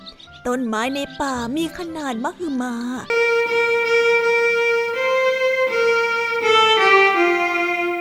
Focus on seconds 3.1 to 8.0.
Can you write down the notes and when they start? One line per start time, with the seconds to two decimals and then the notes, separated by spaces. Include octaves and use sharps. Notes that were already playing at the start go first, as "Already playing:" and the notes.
Already playing: A#4
3.48 A#4
3.85 A#4
4.22 A#4
4.96 C5
5.69 A#4
6.42 A4
6.79 G4
7.16 F4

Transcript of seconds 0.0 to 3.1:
ต้นไม้ในป่ามีขนาดมหึมา